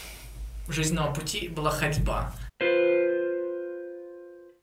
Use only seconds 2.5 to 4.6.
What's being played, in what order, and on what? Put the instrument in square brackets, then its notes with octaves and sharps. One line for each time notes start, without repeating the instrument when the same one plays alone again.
[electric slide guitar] F4 B4 C5